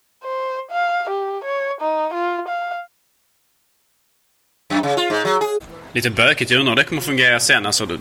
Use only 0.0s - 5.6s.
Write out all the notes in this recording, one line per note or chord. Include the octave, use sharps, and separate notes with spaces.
C5
F5
G4
C#5
D#4
F4
F5
F#2
C#3
F4
G#2
F#3
G#4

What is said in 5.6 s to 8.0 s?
Lite bökigt. Jag undrar hur det kommer fungera sen. Alltså,